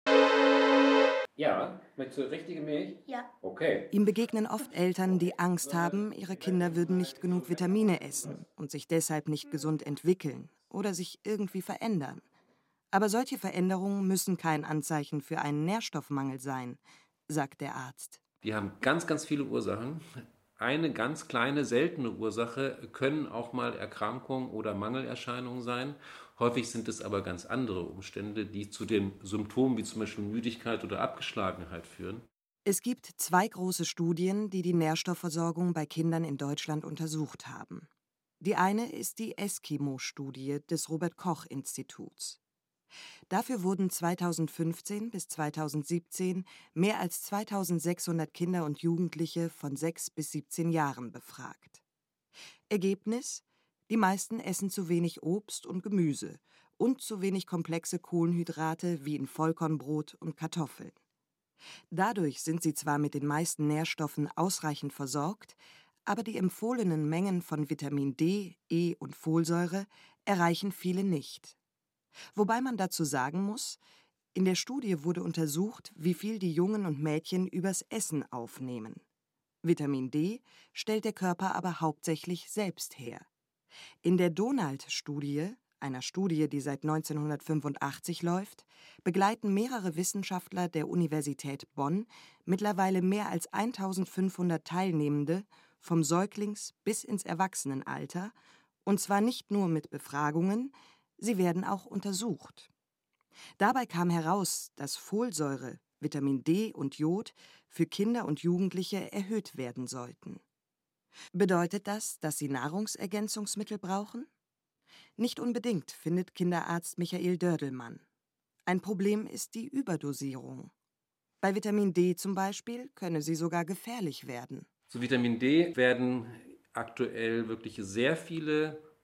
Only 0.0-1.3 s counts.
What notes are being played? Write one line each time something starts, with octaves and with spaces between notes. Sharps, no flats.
C#4 A4 B4 C5 D#5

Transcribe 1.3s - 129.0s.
Ja, möchtest du richtige Milch? Ja. Okay. Ihm begegnen oft Eltern, die Angst haben, ihre Kinder würden nicht genug Vitamine essen und sich deshalb nicht gesund entwickeln oder sich irgendwie verändern. Aber solche Veränderungen müssen kein Anzeichen für einen Nährstoffmangel sein, sagt der Arzt. Die haben ganz, ganz viele Ursachen. Eine ganz kleine, seltene Ursache können auch mal Erkrankungen oder Mangelerscheinungen sein. Häufig sind es aber ganz andere Umstände, die zu den Symptomen wie zum Beispiel Müdigkeit oder Abgeschlagenheit führen. Es gibt zwei große Studien, die die Nährstoffversorgung bei Kindern in Deutschland untersucht haben. Die eine ist die Eskimo-Studie des Robert Koch-Instituts. Dafür wurden 2015 bis 2017 mehr als 2600 Kinder und Jugendliche von 6 bis 17 Jahren befragt. Ergebnis? Die meisten essen zu wenig Obst und Gemüse und zu wenig komplexe Kohlenhydrate wie in Vollkornbrot und Kartoffeln. Dadurch sind sie zwar mit den meisten Nährstoffen ausreichend versorgt, aber die empfohlenen Mengen von Vitamin D, E und Folsäure erreichen viele nicht. Wobei man dazu sagen muss, in der Studie wurde untersucht, wie viel die Jungen und Mädchen übers Essen aufnehmen. Vitamin D stellt der Körper aber hauptsächlich selbst her. In der Donald-Studie, einer Studie, die seit 1985 läuft, begleiten mehrere Wissenschaftler der Universität Bonn mittlerweile mehr als 1500 Teilnehmende vom Säuglings bis ins Erwachsenenalter, und zwar nicht nur mit Befragungen, sie werden auch untersucht. Dabei kam heraus, dass Folsäure, Vitamin D und Jod für Kinder und Jugendliche erhöht werden sollten. Bedeutet das, dass sie Nahrungsergänzungsmittel brauchen? Nicht unbedingt, findet Kinderarzt Michael Dördelmann. Ein Problem ist die Überdosierung. Bei Vitamin D zum Beispiel könne sie sogar gefährlich werden. Zu Vitamin D werden aktuell wirklich sehr viele